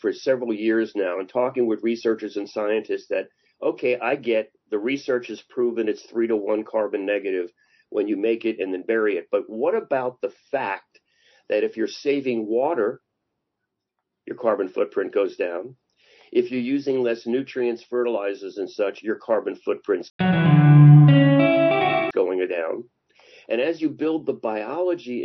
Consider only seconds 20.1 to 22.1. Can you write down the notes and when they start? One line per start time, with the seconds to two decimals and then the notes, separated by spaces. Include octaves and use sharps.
20.20 F#3
20.33 E3
20.45 D3
21.08 C#4
21.39 E4
21.71 G4
21.81 F#4
21.90 E4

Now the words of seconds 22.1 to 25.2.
going down. And as you build the biology